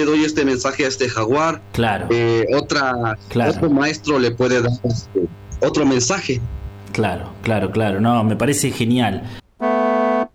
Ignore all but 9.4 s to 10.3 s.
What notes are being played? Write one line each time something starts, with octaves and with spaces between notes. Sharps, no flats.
A3 B3